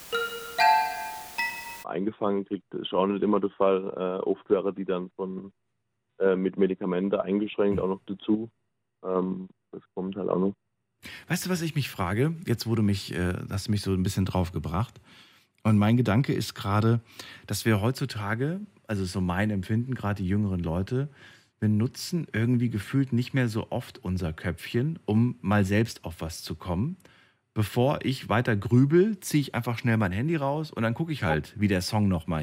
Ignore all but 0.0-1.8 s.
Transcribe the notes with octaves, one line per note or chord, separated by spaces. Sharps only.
A#4 F6
F5 F#5 A5 G6 G#6 E7
A#5 B6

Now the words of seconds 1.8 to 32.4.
eingefangen kriegt. Ist auch nicht immer der Fall. Äh, oft wäre die dann von äh, mit Medikamente eingeschränkt auch noch dazu. Ähm, das kommt halt auch noch. Weißt du, was ich mich frage? Jetzt wurde mich, äh, hast du mich so ein bisschen drauf gebracht. Und mein Gedanke ist gerade, dass wir heutzutage also so mein Empfinden, gerade die jüngeren Leute, wir nutzen irgendwie gefühlt nicht mehr so oft unser Köpfchen, um mal selbst auf was zu kommen. Bevor ich weiter grübel, ziehe ich einfach schnell mein Handy raus und dann gucke ich halt, wie der Song nochmal